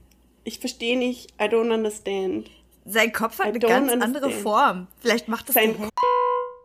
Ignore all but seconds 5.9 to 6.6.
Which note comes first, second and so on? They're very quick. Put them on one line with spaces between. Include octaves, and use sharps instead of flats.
B5 C6 B4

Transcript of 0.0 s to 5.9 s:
ich verstehe nicht, I don't understand. Sein Kopf hat I eine ganz understand. andere Form. Vielleicht macht das Sein der Helm.